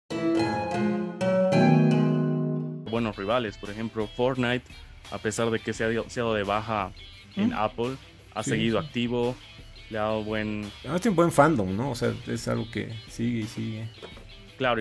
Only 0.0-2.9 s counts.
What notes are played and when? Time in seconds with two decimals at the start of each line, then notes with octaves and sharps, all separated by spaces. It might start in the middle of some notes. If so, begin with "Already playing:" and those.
0.10 E3 E4
0.35 F2 G#2 G#5
0.71 F3 G#3
1.21 F#3
1.52 D#3 F#3 A3 B3 G5 G#5
1.91 G#3